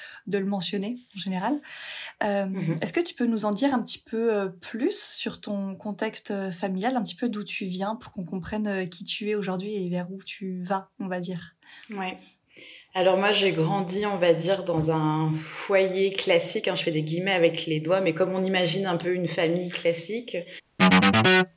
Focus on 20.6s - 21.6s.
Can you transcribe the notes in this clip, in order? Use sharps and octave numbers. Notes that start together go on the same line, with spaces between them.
F#2
F#2
G2
A2
F#3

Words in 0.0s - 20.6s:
de le mentionner en général. Mhm. Est-ce que tu peux nous en dire un petit peu plus sur ton contexte familial, un petit peu d'où tu viens, pour qu'on comprenne qui tu es aujourd'hui et vers où tu vas, on va dire? Ouais. Alors moi j'ai grandi on va dire dans un foyer classique, hein, je fais des guillemets avec les doigts, mais comme on imagine un peu une famille classique